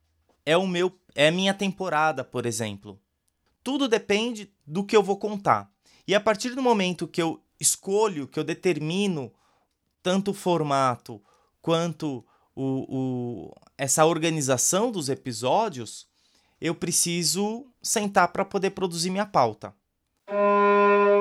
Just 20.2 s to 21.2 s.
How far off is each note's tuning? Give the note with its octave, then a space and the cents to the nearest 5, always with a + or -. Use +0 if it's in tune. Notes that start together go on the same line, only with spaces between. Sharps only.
G#3 -40